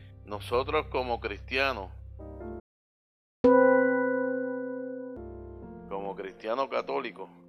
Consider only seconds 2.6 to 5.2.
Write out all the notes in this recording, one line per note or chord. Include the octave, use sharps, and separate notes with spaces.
C4 B4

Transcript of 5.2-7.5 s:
como cristianos católicos,